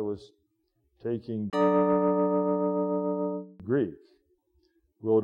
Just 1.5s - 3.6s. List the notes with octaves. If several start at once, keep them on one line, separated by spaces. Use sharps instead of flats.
F#3 D4 A4 D5 A#5 D#6